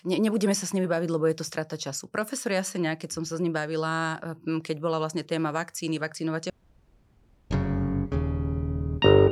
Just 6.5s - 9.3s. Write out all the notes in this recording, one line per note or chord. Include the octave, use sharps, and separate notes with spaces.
F1 F#2 C#3
D#1 D#2 C#3
G1 A#5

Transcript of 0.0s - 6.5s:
Ne, nebudeme sa s nimi baviť, lebo je to strata času. Profesor Jasenia, keď som sa s ním bavila, hm, keď bola vlastne téma vakcíny, vakcínovať